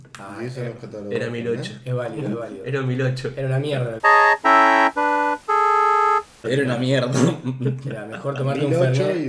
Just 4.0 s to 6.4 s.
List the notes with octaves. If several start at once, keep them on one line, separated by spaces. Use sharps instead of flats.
G#4 C#5 D#5 A5 A#5
C#4 E4 A4 E5 G5 A#5
D4 B4
G#4 A4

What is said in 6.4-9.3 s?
Era una mierda. Era mejor tomarte un 1008 Fernet.